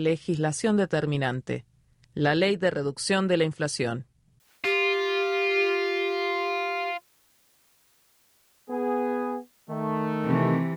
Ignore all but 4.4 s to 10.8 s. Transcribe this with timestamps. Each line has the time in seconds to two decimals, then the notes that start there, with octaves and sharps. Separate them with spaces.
4.64 F4 G4
8.70 B3 G#4
9.70 D#3 A3
10.24 C3 E3